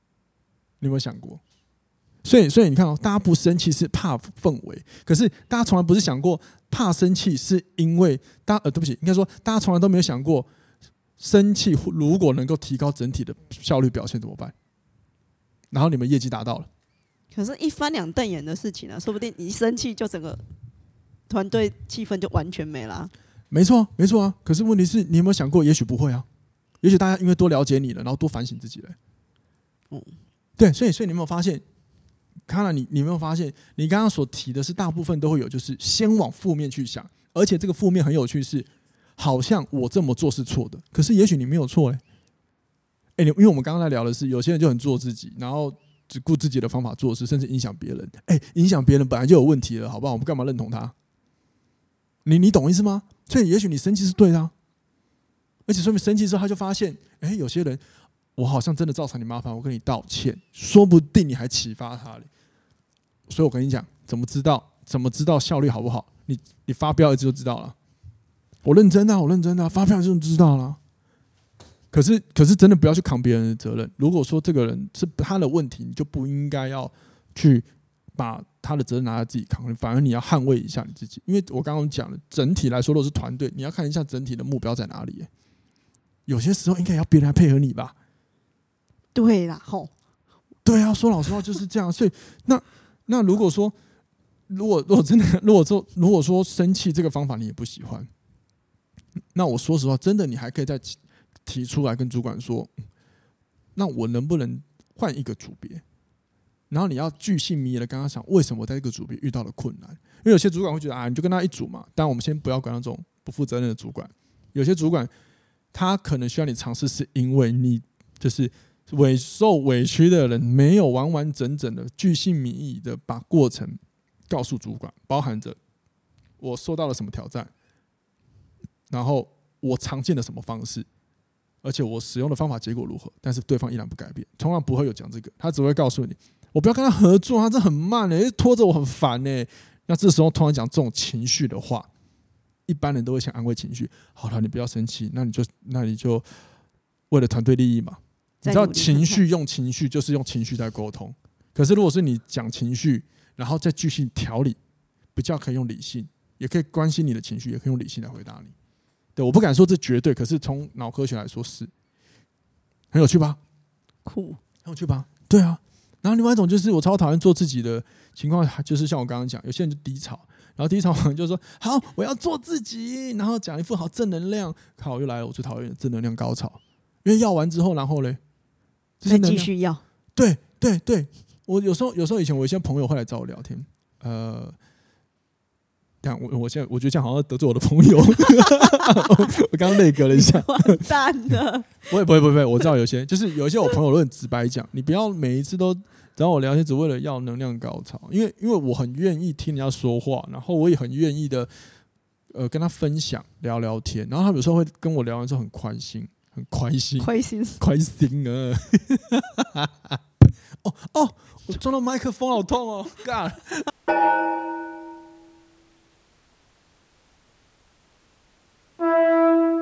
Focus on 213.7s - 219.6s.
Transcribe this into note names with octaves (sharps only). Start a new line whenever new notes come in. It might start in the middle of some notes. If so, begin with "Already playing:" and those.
E4 C5 D#5 G#5 A#5
E4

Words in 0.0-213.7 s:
你有没有想过？所以，所以你看哦，大家不生气是怕氛围，可是大家从来不是想过怕生气是因为大家呃，对不起，应该说大家从来都没有想过，生气如果能够提高整体的效率表现怎么办？然后你们业绩达到了，可是，一翻两瞪眼的事情啊，说不定你一生气就整个。团队气氛就完全没了啊。没错，没错啊。可是问题是你有没有想过，也许不会啊。也许大家因为多了解你了，然后多反省自己了。嗯，对，所以所以你有没有发现，看了你，你有没有发现，你刚刚所提的是大部分都会有，就是先往负面去想，而且这个负面很有趣，是好像我这么做是错的，可是也许你没有错哎。哎，你因为我们刚刚在聊的是，有些人就很做自己，然后只顾自己的方法做事，甚至影响别人。哎，影响别人本来就有问题了，好不好？我们干嘛认同他？你你懂意思吗？所以也许你生气是对的，而且说明生气之后他就发现，哎，有些人我好像真的造成你麻烦，我跟你道歉，说不定你还启发他了。所以我跟你讲，怎么知道？怎么知道效率好不好？你你发飙一次就知道了。我认真的，我认真的，发飙就知道了。可是可是真的不要去扛别人的责任。如果说这个人是他的问题，你就不应该要去把。他的责任拿在自己扛，反而你要捍卫一下你自己。因为我刚刚讲了，整体来说都是团队，你要看一下整体的目标在哪里。有些时候应该要别人来配合你吧？对啦，吼，对啊，说老实话就是这样。所以那那如果说，如果如果真的，如果说如果说生气这个方法你也不喜欢，那我说实话，真的你还可以再提出来跟主管说，那我能不能换一个组别？然后你要巨细靡遗的跟他讲为什么在这个组别遇到了困难。因为有些主管会觉得啊，你就跟他一组嘛。但我们先不要管那种不负责任的主管。有些主管他可能需要你尝试，是因为你就是委受委屈的人没有完完整整的巨细靡遗的把过程告诉主管，包含着我受到了什么挑战，然后我常见的什么方式。而且我使用的方法结果如何？但是对方依然不改变，从来不会有讲这个，他只会告诉你，我不要跟他合作，他这很慢呢，拖着我很烦呢。那这时候突然讲这种情绪的话，一般人都会想安慰情绪。好了，你不要生气，那你就那你就为了团队利益嘛。你知道情绪用情绪就是用情绪在沟通，可是如果是你讲情绪，然后再继续调理，比较可以用理性，也可以关心你的情绪，也可以用理性来回答你。对，我不敢说这绝对，可是从脑科学来说是很有趣吧？酷，很有趣吧？对啊。然后另外一种就是我超讨厌做自己的情况，就是像我刚刚讲，有些人就低潮，然后低潮完就说好，我要做自己，然后讲一副好正能量。好，又来了，我最讨厌的正能量高潮。因为要完之后，然后嘞，再继续要。对对对，我有时候有时候以前我一些朋友会来找我聊天，呃。我我现在我觉得这样好像得罪我的朋友，我刚刚内格了一下，完蛋了。不会不会不会，我知道有些就是有一些我朋友都很直白讲，你不要每一次都找我聊天只为了要能量高潮，因为因为我很愿意听人家说话，然后我也很愿意的呃跟他分享聊聊天，然后他有时候会跟我聊完之后很开心，很开心，开心开心啊！哦哦。我撞到麦克风，好痛哦！God，